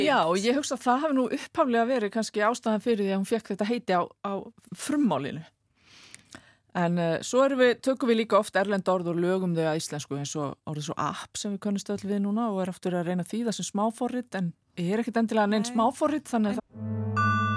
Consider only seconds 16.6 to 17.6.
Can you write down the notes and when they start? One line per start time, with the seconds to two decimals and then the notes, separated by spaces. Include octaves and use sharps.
16.72 G#2 A3
17.17 D6 F#6